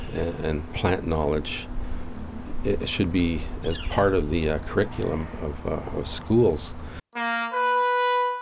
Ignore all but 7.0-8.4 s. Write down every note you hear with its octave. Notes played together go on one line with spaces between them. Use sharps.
A#3
B4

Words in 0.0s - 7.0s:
and, and, plant knowledge it should be as part of the uh, curriculum of, uh, of, schools,